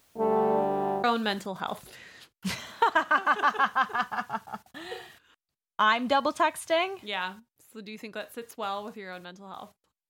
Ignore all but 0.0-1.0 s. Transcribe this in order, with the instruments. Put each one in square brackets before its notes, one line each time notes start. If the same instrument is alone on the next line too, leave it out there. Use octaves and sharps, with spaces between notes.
[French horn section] D2 D3 G3 A3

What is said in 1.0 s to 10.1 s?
own mental health. I'm double texting. Yeah. So do you think that sits well with your own mental health?